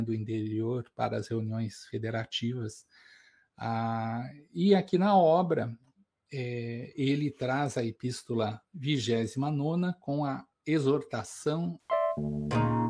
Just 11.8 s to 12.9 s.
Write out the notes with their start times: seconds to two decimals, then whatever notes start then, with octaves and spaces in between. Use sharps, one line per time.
11.90 D5 E5 C6
12.17 D2
12.51 A#2 C#3 D#4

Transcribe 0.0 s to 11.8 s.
do interior para as reuniões federativas. Ah, e aqui na obra, é, ele traz a epístola 29 com a exortação